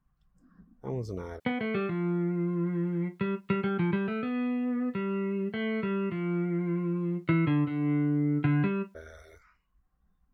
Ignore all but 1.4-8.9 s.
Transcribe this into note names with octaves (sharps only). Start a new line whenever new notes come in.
B3
A3
G3
F3
G3
G3
G3
F3
G3
A3
B3
G3
A3
G3
F3
E3
D3
D3
D3
G3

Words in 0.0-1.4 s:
That one's not.